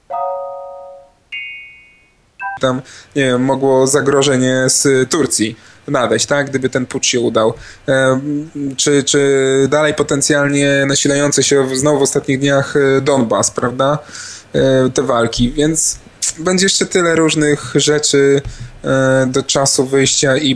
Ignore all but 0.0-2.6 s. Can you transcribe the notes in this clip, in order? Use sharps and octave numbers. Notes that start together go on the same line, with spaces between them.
C#5 F5 F#5 A#5 D#6
C7 C#7 D#7 F7
G5 B5 G6 E7